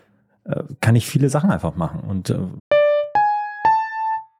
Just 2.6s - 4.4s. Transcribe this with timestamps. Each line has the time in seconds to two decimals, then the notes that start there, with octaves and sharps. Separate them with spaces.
2.71 D5
3.15 G#5
3.65 A5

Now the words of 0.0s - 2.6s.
äh, kann ich viele Sachen einfach machen und äh,